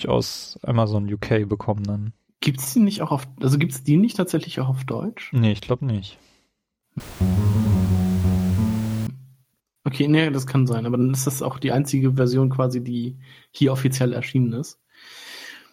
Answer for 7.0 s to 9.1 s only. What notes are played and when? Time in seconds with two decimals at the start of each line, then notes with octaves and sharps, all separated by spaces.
7.21 F#2
7.38 G#2
7.55 A2
7.66 G#2
7.72 F#2
7.90 F#2
8.24 F#2
8.58 A2